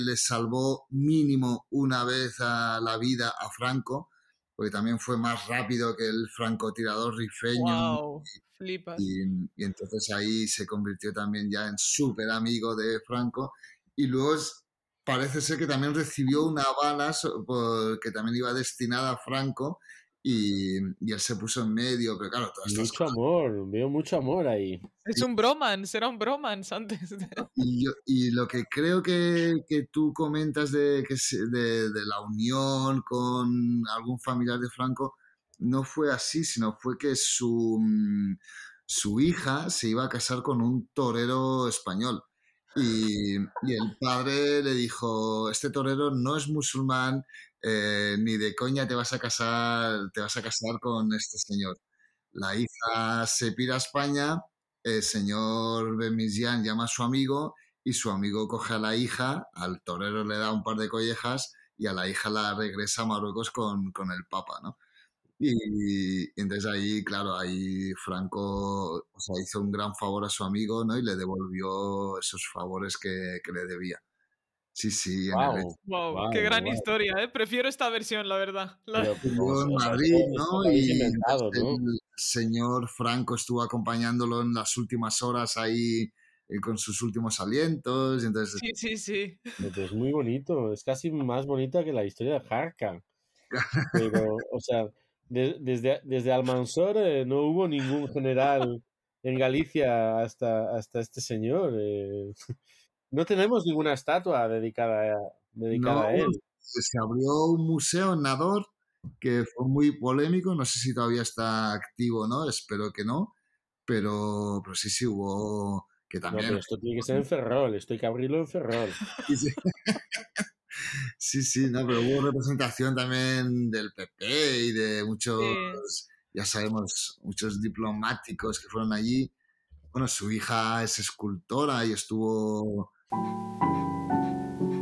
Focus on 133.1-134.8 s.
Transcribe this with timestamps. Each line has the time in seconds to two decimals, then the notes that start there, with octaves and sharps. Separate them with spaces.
133.12 A2 F#3 G5 B5
133.61 F#2 C#3 E3 G3 G5 B5
134.10 C#2 C#3 F#3 F#5 A5
134.59 C#3 F#3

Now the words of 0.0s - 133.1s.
le salvó mínimo una vez a la vida a Franco porque también fue más rápido que el francotirador rifeño. Wow, flipas. Y, y entonces ahí se convirtió también ya en súper amigo de Franco. Y luego es- parece ser que también recibió una bala que también iba destinada a Franco y, y él se puso en medio, pero claro, todas estas Mucho amor, veo mucho amor ahí. Es un bromance, era un bromance antes. de- Y, yo- y lo que creo que, que tú comentas de, que de, de la unión con algún familiar de Franco no fue así, sino fue que su, mm, su hija se iba a casar con un torero español. Y, y el padre le dijo, este torero no es musulmán, eh, ni de coña te vas a casar, te vas a casar con este señor. La hija se pira a España el señor Bemisian llama a su amigo y su amigo coge a la hija, al torero le da un par de collejas y a la hija la regresa a Marruecos con, con el Papa, ¿no? Y, entonces ahí, claro, ahí Franco hizo un gran favor a su amigo, ¿no? Y le devolvió esos favores que, que le debía. Sí, sí, en el Wow. Wow, Wow, qué gran wow. historia, ¿eh? Prefiero esta versión, la verdad. La- Pero, estuvo en Madrid, ¿no? Y ¿no? el señor Franco estuvo acompañándolo en las últimas horas ahí eh, con sus últimos alientos. y Entonces, Sí, sí, sí. Es muy bonito, es casi más bonita que la historia de Jarka. Pero, o sea, de- desde, desde Almansor eh, no hubo ningún general en Galicia hasta, hasta este señor. eh. No tenemos ninguna estatua dedicada a, dedicada No, a él. se abrió un museo en Nador que fue muy polémico. No sé si todavía está activo o no, espero que no. Pero, pero sí, sí hubo que No, también. pero esto tiene que ser en Ferrol, esto hay que abrirlo en Ferrol. Sí, sí. Sí, sí, no, pero hubo representación también del PP y de muchos, ya sabemos, muchos diplomáticos que fueron allí. Bueno, su hija es escultora y estuvo